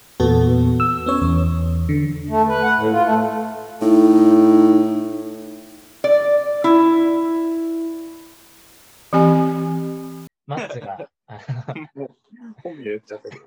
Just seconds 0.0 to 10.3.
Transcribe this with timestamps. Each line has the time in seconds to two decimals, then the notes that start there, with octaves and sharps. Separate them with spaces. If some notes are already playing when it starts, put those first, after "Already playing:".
0.20 E2 A#2 B3 F#4 A4
0.80 E6
1.06 B3 C#4 C#5
1.22 E2
1.89 D3
2.30 A3
2.49 B4
2.63 F#5
2.77 A2
2.92 F4
3.04 A3
3.82 A2 D#4
6.04 D5
6.64 E4
9.13 E3 C4 G4 G#5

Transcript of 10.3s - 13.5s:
松が、もう、本名言っちゃったけど。